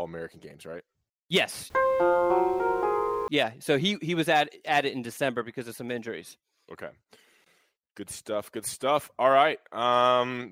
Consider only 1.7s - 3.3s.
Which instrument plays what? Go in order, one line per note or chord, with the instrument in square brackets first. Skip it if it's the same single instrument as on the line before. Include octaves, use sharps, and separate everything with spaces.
[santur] C5
F3
F#3
A#4
G#4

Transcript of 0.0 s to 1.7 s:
American games, right? Yes.